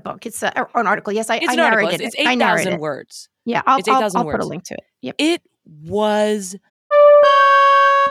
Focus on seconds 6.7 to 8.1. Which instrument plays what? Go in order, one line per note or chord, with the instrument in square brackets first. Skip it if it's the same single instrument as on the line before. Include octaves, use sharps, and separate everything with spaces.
[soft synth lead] D5
[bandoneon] C#5 [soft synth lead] G6